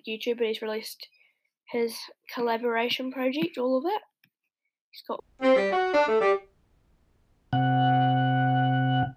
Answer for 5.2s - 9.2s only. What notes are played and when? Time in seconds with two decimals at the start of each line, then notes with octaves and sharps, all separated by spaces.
5.42 C4
5.56 G3
5.72 F#4
5.93 D4
6.07 A3
6.21 G3
7.53 C3 F#5